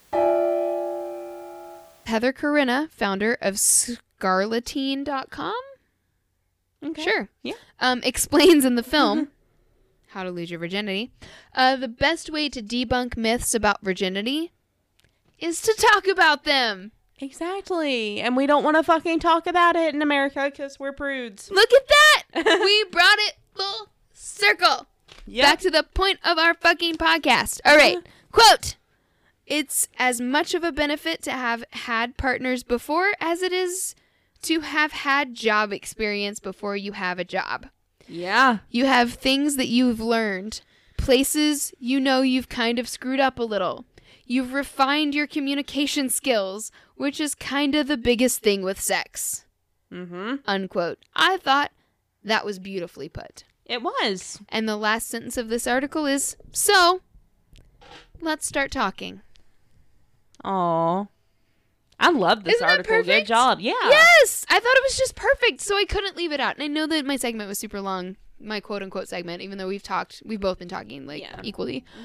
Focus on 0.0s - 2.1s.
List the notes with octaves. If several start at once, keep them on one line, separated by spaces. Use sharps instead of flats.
F4 D5 E5 G5 G#5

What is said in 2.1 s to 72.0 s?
Heather Corinna, founder of scarleteen.com, Okay. sure, Yeah. um, explains in the film How to Lose Your Virginity, uh, the best way to debunk myths about virginity is to talk about them. Exactly. And we don't want to fucking talk about it in America because we're prudes. Look at that! we brought it full circle. Yep. Back to the point of our fucking podcast. All right. Uh-huh. Quote It's as much of a benefit to have had partners before as it is to have had job experience before you have a job. yeah. You have things that you've learned, places you know you've kind of screwed up a little. You've refined your communication skills, which is kind of the biggest thing with sex. Mm-hmm. Unquote. I thought that was beautifully put. It was. And the last sentence of this article is So, let's start talking. Aw. I love this Isn't article. Good job. Yeah. Yes! I thought it was just perfect, so I couldn't leave it out. And I know that my segment was super long, my quote unquote segment, even though we've talked, we've both been talking like Yeah. equally.